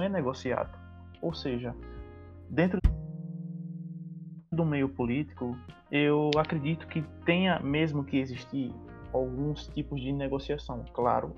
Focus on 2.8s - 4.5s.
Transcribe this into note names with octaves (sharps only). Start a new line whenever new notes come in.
D#3 F3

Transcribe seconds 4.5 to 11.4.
do meio político, eu acredito que tenha mesmo que existir alguns tipos de negociação, claro,